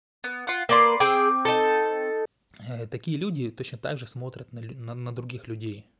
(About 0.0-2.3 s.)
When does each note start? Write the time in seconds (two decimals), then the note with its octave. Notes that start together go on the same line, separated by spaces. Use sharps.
0.24 B3
0.47 F4 F#5
0.69 A#3 B4 D5 C6
1.00 C4 G#4 G5 D6
1.45 D#4 A4